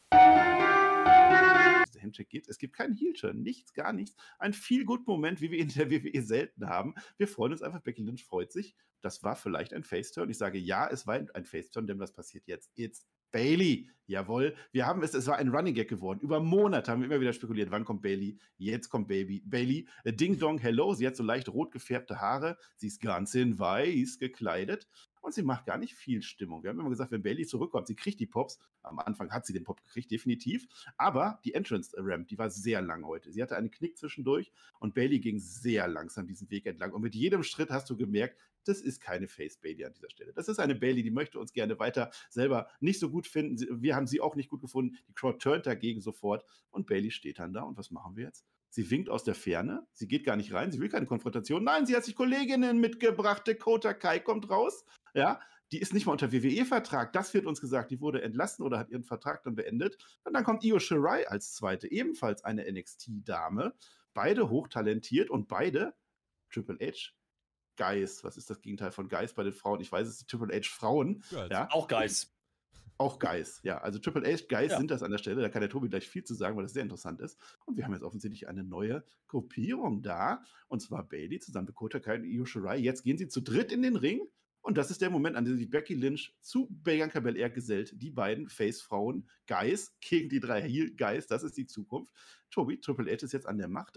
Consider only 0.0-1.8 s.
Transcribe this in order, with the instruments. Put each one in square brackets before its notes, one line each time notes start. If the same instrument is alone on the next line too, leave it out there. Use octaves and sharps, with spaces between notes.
[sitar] D#4 [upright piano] F#5
[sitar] F4
G4
[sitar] F4 [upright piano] F#5
[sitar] F#4
F4